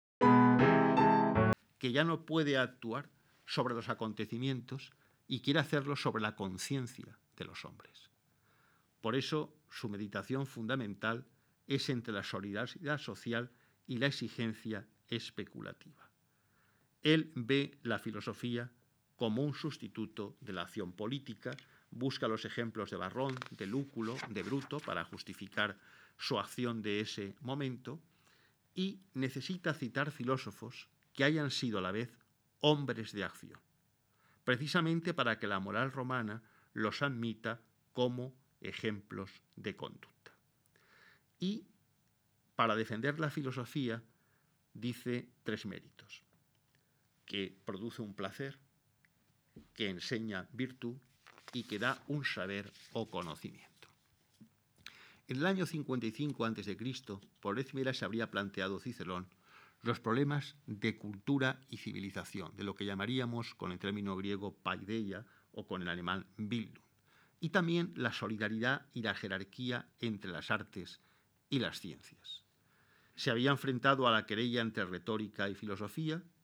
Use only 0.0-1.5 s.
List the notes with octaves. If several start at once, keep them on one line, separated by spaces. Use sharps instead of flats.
B2 G#3 B3 B5
C3 E3 G#3
C3 E3 G#3 A5
A2 F#3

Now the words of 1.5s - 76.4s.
que ya no puede actuar sobre los acontecimientos y quiere hacerlo sobre la conciencia de los hombres. Por eso su meditación fundamental es entre la solidaridad social y la exigencia especulativa. Él ve la filosofía como un sustituto de la acción política, busca los ejemplos de Barrón, de Lúculo, de Bruto para justificar su acción de ese momento y necesita citar filósofos que hayan sido a la vez hombres de acción, precisamente para que la moral romana los admita como ejemplos de conducta. Y para defender la filosofía dice tres méritos que produce un placer, que enseña virtud y que da un saber o conocimiento. En el año 55 a.C., por vez primera se habría planteado Cicerón los problemas de cultura y civilización, de lo que llamaríamos con el término griego paideia o con el alemán Bildung, y también la solidaridad y la jerarquía entre las artes y las ciencias. Se había enfrentado a la querella entre retórica y filosofía,